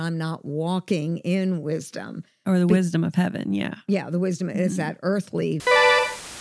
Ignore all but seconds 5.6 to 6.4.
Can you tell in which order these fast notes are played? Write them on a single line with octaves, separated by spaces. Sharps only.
B4 D5 A5